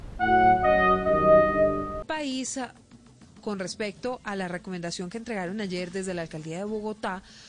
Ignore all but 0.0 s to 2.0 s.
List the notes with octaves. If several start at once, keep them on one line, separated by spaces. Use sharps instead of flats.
A2 F#3 F#5
F#2 F#3 D#5
F#2 D#3 G3 D#5
G2 D3 G3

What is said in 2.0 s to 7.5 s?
país con respecto a la recomendación que entregaron ayer desde la alcaldía de Bogotá